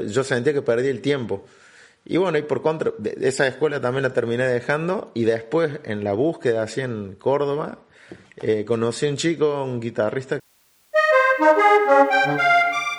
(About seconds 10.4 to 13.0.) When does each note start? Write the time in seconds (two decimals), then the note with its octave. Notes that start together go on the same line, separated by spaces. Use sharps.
10.95 D#5
11.12 C5
11.40 D#4
11.58 G#4
11.87 C#4
12.11 G5
12.25 D3
12.38 F5
12.72 D6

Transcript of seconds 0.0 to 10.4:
yo sentía que perdí el tiempo. Y bueno, y por contra, esa escuela también la terminé dejando y después en la búsqueda así en Córdoba, eh, conocí a un chico, un guitarrista